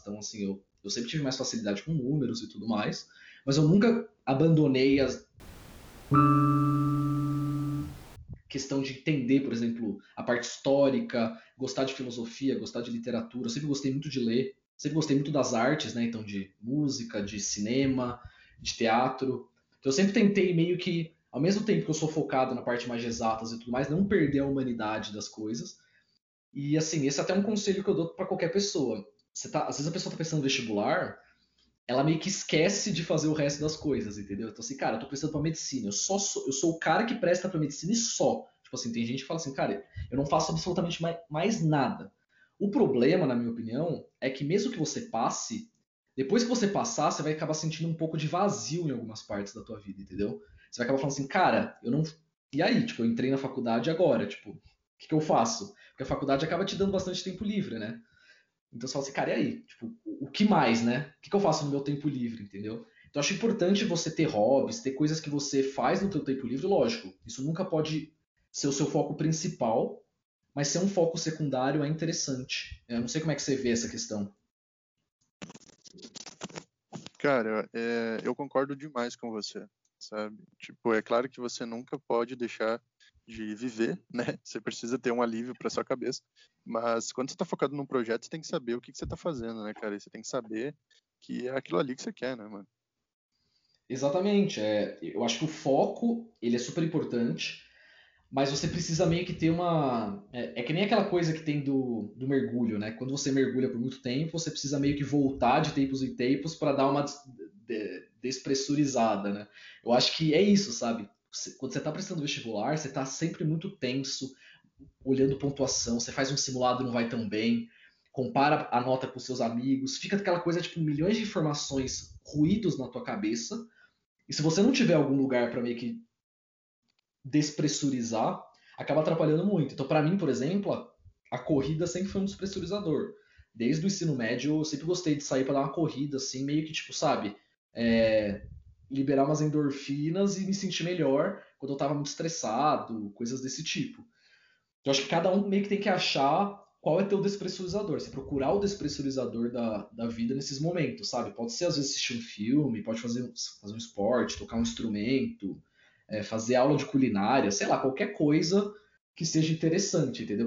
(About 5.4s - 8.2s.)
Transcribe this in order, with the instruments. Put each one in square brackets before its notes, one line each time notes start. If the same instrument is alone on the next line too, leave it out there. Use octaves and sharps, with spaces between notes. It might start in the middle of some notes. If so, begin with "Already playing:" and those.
[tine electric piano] C#3 D4 D6 E6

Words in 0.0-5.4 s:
Então, assim, eu, eu sempre tive mais facilidade com números e tudo mais, mas eu nunca abandonei a